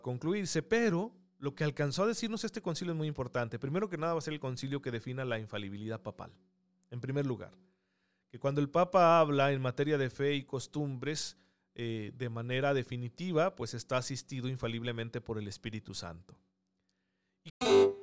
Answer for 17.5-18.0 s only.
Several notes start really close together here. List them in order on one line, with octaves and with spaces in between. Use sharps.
B3 A3 G2